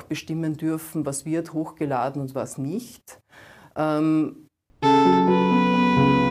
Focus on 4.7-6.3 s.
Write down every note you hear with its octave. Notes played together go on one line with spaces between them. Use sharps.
C#3 A4
F#3
F#3 B4
B3
B3
C#2